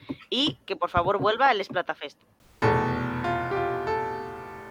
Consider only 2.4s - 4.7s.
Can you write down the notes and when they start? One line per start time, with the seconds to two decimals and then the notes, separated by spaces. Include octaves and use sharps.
2.62 F1 E2 B2 A4
3.24 F4
3.51 G4
3.56 F4
3.87 A4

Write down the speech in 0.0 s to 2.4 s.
Y que por favor vuelva el Splatafest.